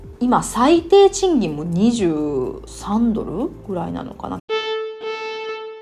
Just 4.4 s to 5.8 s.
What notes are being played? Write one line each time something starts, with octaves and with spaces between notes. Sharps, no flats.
A4
A4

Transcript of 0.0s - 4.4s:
今最低賃金も23ドルぐらいなのかな？